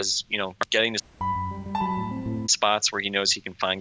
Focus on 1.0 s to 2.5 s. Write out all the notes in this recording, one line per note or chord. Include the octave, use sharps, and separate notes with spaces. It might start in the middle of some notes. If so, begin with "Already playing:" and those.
F#2 B5
F#2
G3
G3
A5
F#3 B5
A2
C4
A2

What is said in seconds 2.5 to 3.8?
spots where he knows he can find